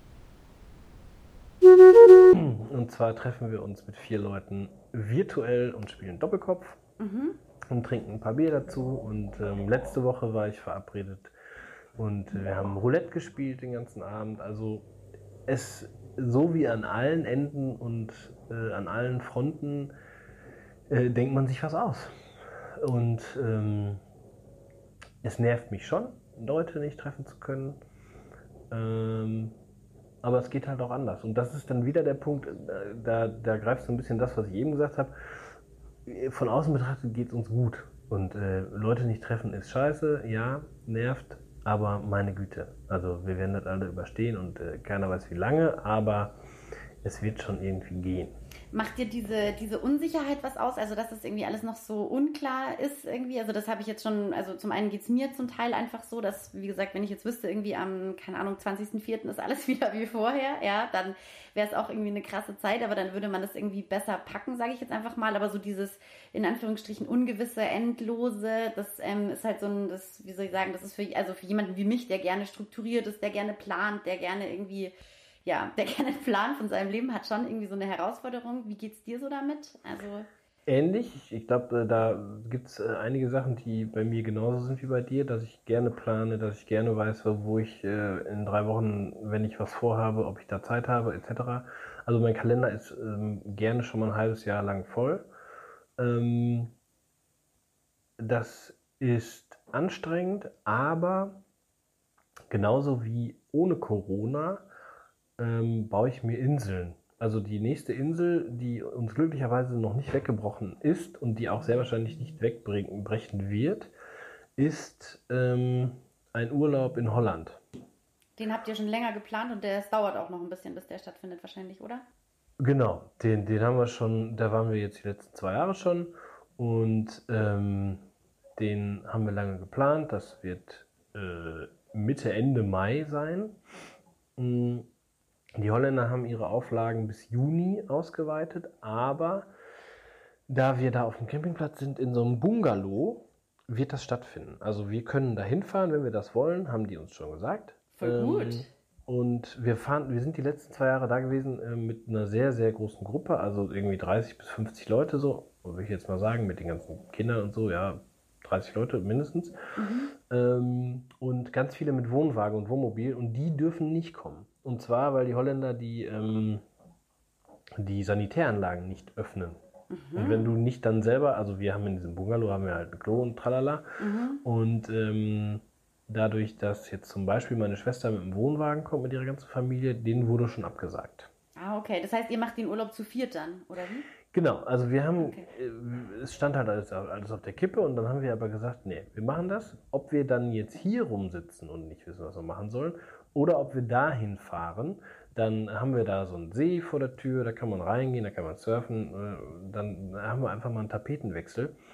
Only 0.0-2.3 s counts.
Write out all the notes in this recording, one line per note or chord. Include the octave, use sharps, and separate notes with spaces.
F#4
F#4
A#4
F#4